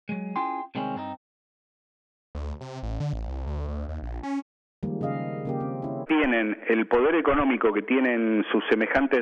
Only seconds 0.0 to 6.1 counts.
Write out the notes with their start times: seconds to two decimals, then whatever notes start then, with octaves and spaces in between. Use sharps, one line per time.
0.09 F#3 G#3
0.36 C#4 E4 F4 G#4 G5 C6
0.75 C3 D#3 G3 G#3 C4 C#4
0.95 G2 C4 D4 D#4
2.35 D2
2.61 C3
2.83 A1
3.00 D3
3.13 A1
3.28 C2
3.47 D2
3.68 D2
3.89 D#2
4.02 A#1
4.23 C#4
4.83 D#3 F3 G3 G#3 A#3
5.01 C#3 G#4 D#5 F5
5.45 C#3 A#3 G4
5.60 C4
5.82 C#4 E4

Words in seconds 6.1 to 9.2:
tienen el poder económico que tienen sus semejantes